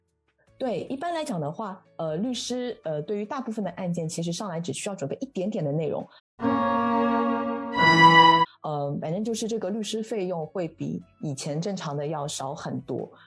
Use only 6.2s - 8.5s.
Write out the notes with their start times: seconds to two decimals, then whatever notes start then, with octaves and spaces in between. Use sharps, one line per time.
6.40 A#3 C#4
7.76 E3 B5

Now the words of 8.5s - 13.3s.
呃，反正就是这个律师费用会比以前正常的要少很多。